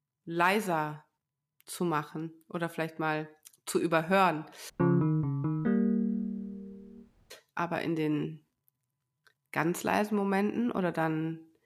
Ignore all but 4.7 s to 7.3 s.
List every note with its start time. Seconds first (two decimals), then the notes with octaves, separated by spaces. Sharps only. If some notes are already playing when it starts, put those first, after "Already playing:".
4.80 C#3 F3
5.01 D#3
5.23 C#3
5.44 D#3
5.65 G3 A#3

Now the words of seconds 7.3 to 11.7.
Aber in den ganz leisen Momenten oder dann,